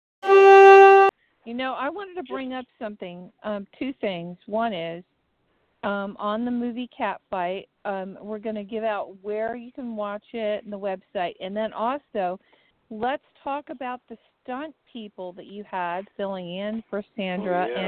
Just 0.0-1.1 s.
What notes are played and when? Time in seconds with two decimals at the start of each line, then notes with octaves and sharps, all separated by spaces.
0.25 G4